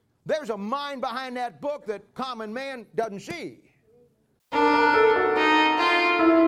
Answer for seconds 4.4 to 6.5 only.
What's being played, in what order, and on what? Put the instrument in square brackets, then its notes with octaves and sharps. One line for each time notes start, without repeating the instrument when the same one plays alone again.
[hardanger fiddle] D4 [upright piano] A#4
[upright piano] A#4
A4
F#4
[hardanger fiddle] D#4
F4
[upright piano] E4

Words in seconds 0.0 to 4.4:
There's a mind behind that book that common man doesn't see.